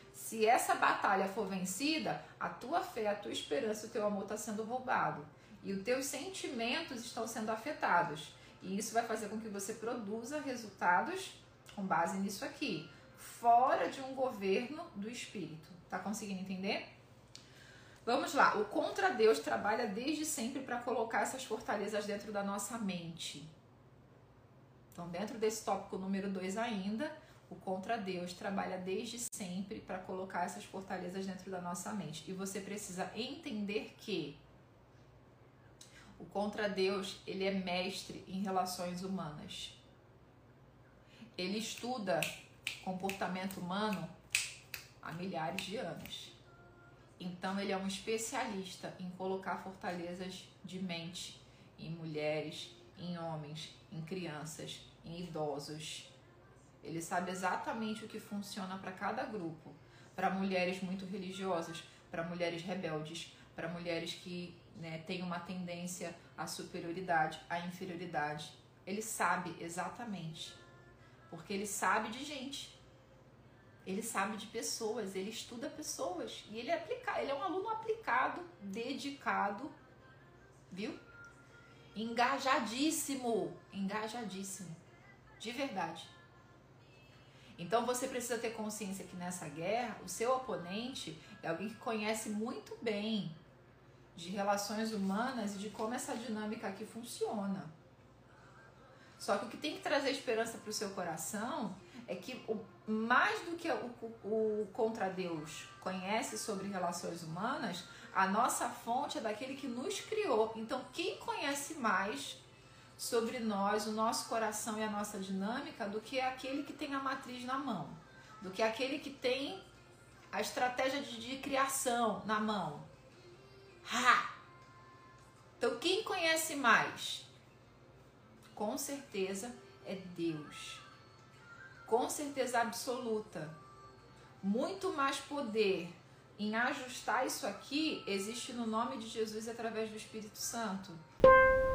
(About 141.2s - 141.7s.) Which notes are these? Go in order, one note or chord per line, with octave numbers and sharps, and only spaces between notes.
C5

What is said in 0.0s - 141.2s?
Se essa batalha for vencida, a tua fé, a tua esperança, o teu amor está sendo roubado. E os teus sentimentos estão sendo afetados. E isso vai fazer com que você produza resultados com base nisso aqui. fora de um governo do espírito. Tá conseguindo entender? Vamos lá. O contra Deus trabalha desde sempre para colocar essas fortalezas dentro da nossa mente. Então, dentro desse tópico número 2 ainda, o contra Deus trabalha desde sempre para colocar essas fortalezas dentro da nossa mente. E você precisa entender que o contra Deus, ele é mestre em relações humanas. Ele estuda comportamento humano há milhares de anos. Então ele é um especialista em colocar fortalezas de mente em mulheres, em homens, em crianças, em idosos. Ele sabe exatamente o que funciona para cada grupo. Para mulheres muito religiosas, para mulheres rebeldes, para mulheres que né, têm uma tendência à superioridade, à inferioridade. Ele sabe exatamente, porque ele sabe de gente, ele sabe de pessoas, ele estuda pessoas e ele é aplicado, ele é um aluno aplicado, dedicado, viu? Engajadíssimo, engajadíssimo, de verdade. Então você precisa ter consciência que nessa guerra o seu oponente é alguém que conhece muito bem de relações humanas e de como essa dinâmica aqui funciona. Só que o que tem que trazer esperança para o seu coração é que o, mais do que o, o, contra Deus conhece sobre relações humanas, a nossa fonte é daquele que nos criou. Então, quem conhece mais sobre nós, o nosso coração e a nossa dinâmica do que aquele que tem a matriz na mão, do que aquele que tem a estratégia de, de criação na mão. Ha! Então, quem conhece mais? Com certeza é Deus. Com certeza absoluta. Muito mais poder em ajustar isso aqui existe no nome de Jesus através do Espírito Santo.